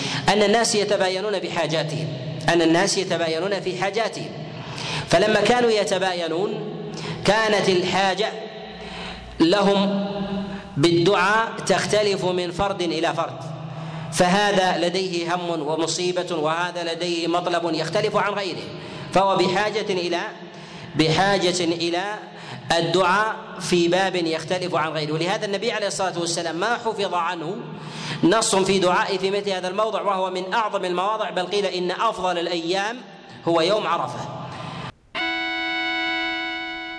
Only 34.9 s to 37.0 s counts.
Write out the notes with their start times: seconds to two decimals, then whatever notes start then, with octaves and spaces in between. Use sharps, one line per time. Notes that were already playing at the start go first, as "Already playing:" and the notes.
35.15 E4 F#5